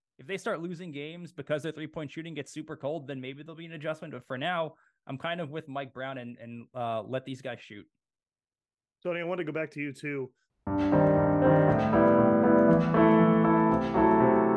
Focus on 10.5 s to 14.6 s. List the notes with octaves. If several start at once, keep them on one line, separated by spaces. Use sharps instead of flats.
G2
D#3 G3 C4
G2
D#3 G3 C4
A2
G3 B3 E4
A2
G3 B3 E4
E3
A3 E4 A4
E3
A3 E4 A4
C3
F#3 A3 E4 A4
C3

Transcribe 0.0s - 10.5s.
if they start losing games because their three point shooting gets super cold, then maybe there'll be an adjustment. But for now, I'm kind of with Mike Brown and and uh, let these guys shoot. Tony, I want to go back to you too.